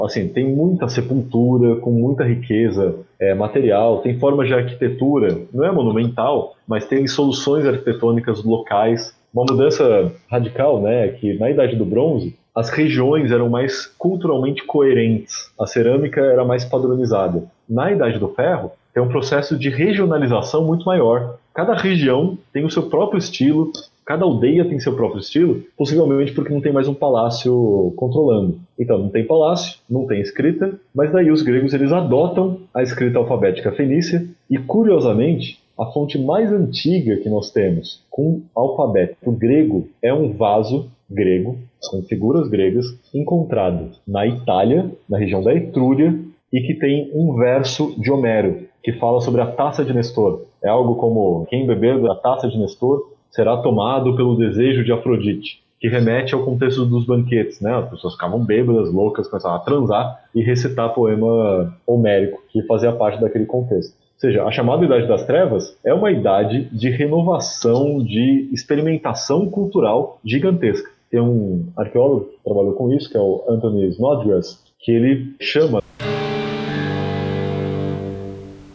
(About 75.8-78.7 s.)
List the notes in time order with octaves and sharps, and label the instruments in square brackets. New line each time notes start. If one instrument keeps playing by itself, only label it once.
[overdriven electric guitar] A2 G4 [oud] D3 G#3
[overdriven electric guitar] D2 [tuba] G2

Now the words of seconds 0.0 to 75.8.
Assim, tem muita sepultura com muita riqueza é, material, tem formas de arquitetura, não é monumental, mas tem soluções arquitetônicas locais. Uma mudança radical, né? Que na Idade do Bronze as regiões eram mais culturalmente coerentes, a cerâmica era mais padronizada. Na Idade do Ferro tem um processo de regionalização muito maior. Cada região tem o seu próprio estilo, Cada aldeia tem seu próprio estilo, possivelmente porque não tem mais um palácio controlando. Então não tem palácio, não tem escrita, mas daí os gregos eles adotam a escrita alfabética fenícia e curiosamente a fonte mais antiga que nós temos com alfabeto grego é um vaso grego com figuras gregas encontrado na Itália, na região da Etrúria e que tem um verso de Homero que fala sobre a taça de Nestor. É algo como quem beber da taça de Nestor será tomado pelo desejo de Afrodite, que remete ao contexto dos banquetes, né? As pessoas ficavam bêbadas, loucas, começavam a transar e recitar poema homérico, que fazia parte daquele contexto. Ou seja, a chamada Idade das Trevas é uma idade de renovação, de experimentação cultural gigantesca. Tem um arqueólogo que trabalhou com isso, que é o Anthony Snodgrass, que ele chama,